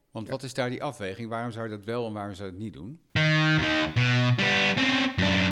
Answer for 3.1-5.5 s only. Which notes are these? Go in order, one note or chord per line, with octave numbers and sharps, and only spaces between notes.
D#3
D#2 D#3
B2
G3 B3
C4 C#4
F#2 D4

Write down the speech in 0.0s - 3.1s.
Want wat is daar die afweging? Waarom zou je dat wel en waarom zou je het niet doen?